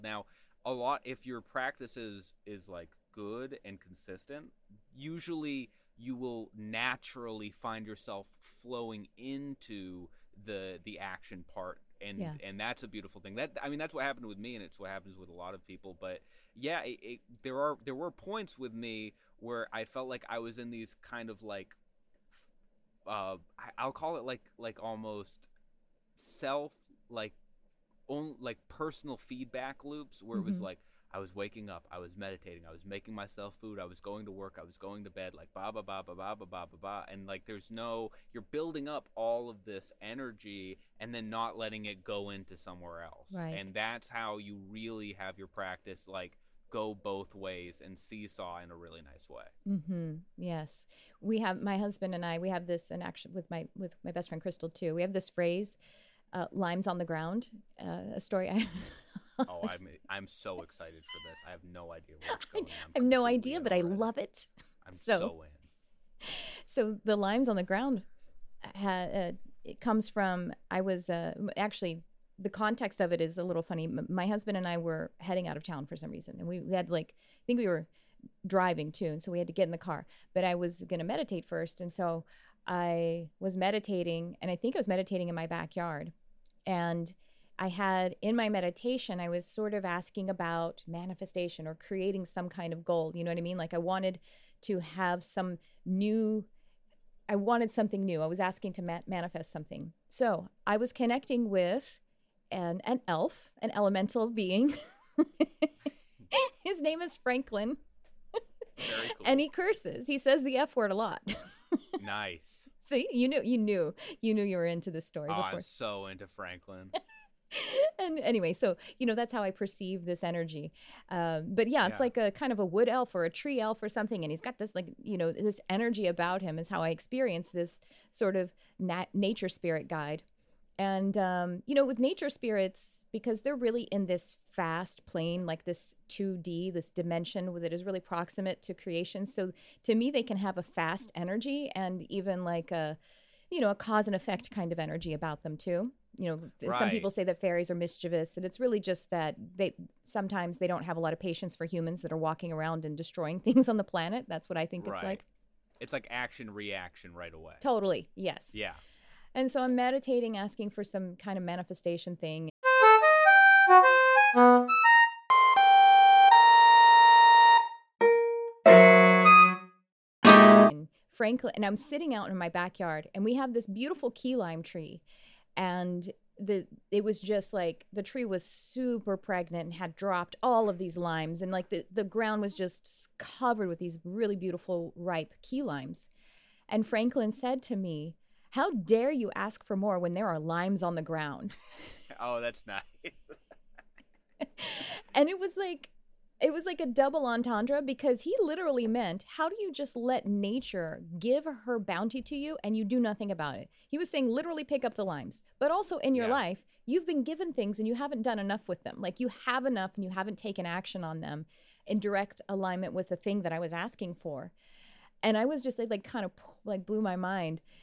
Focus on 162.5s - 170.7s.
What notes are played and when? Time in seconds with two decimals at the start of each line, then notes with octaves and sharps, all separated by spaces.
162.65 C5
162.82 A4
163.02 D#5
163.26 G5
163.69 F#4
163.83 C5
164.16 G#5
164.36 B3
164.69 E6
164.84 A#5
165.30 C6
165.56 G5
166.31 A#5
168.01 A#4
168.66 F#3 A#4 C5 E5
169.25 D#6
170.25 A#2 G#3 A3 D#4 G4 D#5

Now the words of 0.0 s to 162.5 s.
Now a lot if your practice is is like good and consistent usually you will naturally find yourself flowing into the the action part and yeah. and that's a beautiful thing. That I mean, that's what happened with me, and it's what happens with a lot of people. But yeah, it, it, there are there were points with me where I felt like I was in these kind of like, uh, I'll call it like like almost self like, own like personal feedback loops where mm-hmm. it was mm-hmm. like I was waking up, I was meditating, I was making myself food, I was going to work, I was going to bed, like ba ba ba ba ba ba ba ba ba, and like there's no, you're building up all of this energy and then not letting it go into somewhere else, right. and that's how you really have your practice like go both ways and seesaw in a really nice way. Mm-hmm. Yes, we have my husband and I. We have this, and actually with my with my best friend Crystal too. We have this phrase, uh, "limes on the ground." Uh, a story. I oh, I'm I'm so excited for this. I have no idea where it's going. i have no idea, but I love it. I'm so, so in. So the limes on the ground, uh, it comes from. I was uh, actually the context of it is a little funny. My husband and I were heading out of town for some reason, and we, we had like I think we were driving too, and so we had to get in the car. But I was going to meditate first, and so I was meditating, and I think I was meditating in my backyard, and I had in my meditation, I was sort of asking about manifestation or creating some kind of goal. You know what I mean? Like I wanted to have some new. I wanted something new. I was asking to ma- manifest something. So I was connecting with an, an elf, an elemental being. His name is Franklin. Very cool. and he curses. He says the F word a lot. nice. See, you knew you knew you knew you were into this story oh, before. I'm so into Franklin. And anyway, so you know that's how I perceive this energy. Um, but yeah, it's yeah. like a kind of a wood elf or a tree elf or something, and he's got this like you know this energy about him is how I experience this sort of nat- nature spirit guide. And, um, you know, with nature spirits, because they're really in this fast plane, like this 2D, this dimension that is really proximate to creation. So to me, they can have a fast energy and even like a, you know, a cause and effect kind of energy about them too. You know, right. some people say that fairies are mischievous, and it's really just that they sometimes they don't have a lot of patience for humans that are walking around and destroying things on the planet. That's what I think right. it's like. It's like action reaction right away. Totally. Yes. Yeah. And so I'm meditating, asking for some kind of manifestation thing.